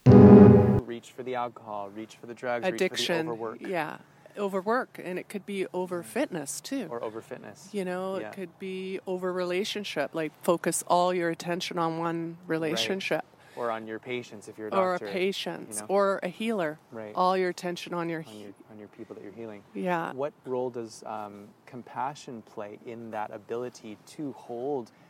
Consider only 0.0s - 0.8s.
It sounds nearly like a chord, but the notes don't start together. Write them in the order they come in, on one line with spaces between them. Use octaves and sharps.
B2 G2 G#3